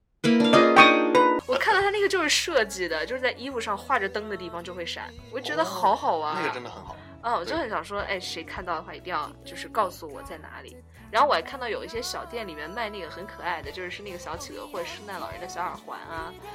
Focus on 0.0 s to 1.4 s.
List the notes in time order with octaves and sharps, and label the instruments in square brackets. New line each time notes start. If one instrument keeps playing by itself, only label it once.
[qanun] A#3 E4 B4
D4 F5
[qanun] C#4 F4 G#4 [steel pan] D5 D#5
[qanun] D4 D#4 A#5 [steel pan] G5 C#6 D#6
[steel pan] B4 [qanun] A#5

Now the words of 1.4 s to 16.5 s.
我看到它那个就是设计的，就是在衣服上画着灯的地方就会闪，我觉得好好玩、啊那个真的很好。嗯，我就很想说，哎，谁看到的话一定要就是告诉我在哪里。然后我还看到有一些小店里面卖那个很可爱的，就是是那个小企鹅或者圣诞老人的小耳环啊。